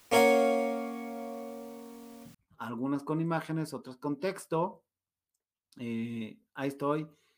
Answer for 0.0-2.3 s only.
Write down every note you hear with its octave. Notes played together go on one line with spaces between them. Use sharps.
A#3 C#4 A#4 C#5 F5 F#5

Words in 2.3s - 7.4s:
algunas con imágenes, otras con texto. Eh, ahí estoy.